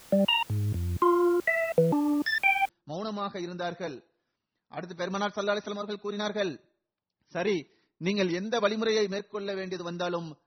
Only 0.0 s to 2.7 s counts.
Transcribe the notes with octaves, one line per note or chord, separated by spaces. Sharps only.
G3
A#5
G#2
F2
F4
E5
E3
D4
A6
G5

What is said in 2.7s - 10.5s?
மௌனமாக இருந்தார்கள். அடுத்து பெருமானார் சல்லா அலிஸ்லாம் அவர்கள் கூறினார்கள் சரி நீங்கள் எந்த வழிமுறையை மேற்கொள்ள வேண்டியது வந்தாலும்